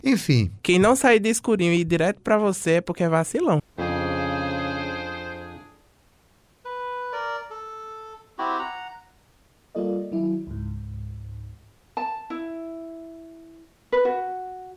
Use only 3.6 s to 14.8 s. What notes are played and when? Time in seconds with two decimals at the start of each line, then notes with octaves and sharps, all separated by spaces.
3.78 F2 C#3 D4 G#4 C5
6.65 B4
7.13 A#4 D5
7.51 A4
8.38 C4 E4 F#4 G4
8.59 F#5 A#5
9.75 G3 A#3 F4 A4 D5 D#5
10.11 D#3 F#3 E4
10.47 C#2 G#2
11.97 A5
12.30 E4
13.92 B4
14.05 F#4